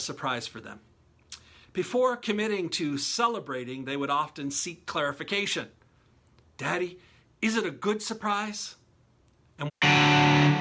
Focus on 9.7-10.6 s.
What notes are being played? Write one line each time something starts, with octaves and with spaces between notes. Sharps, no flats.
D3 F#3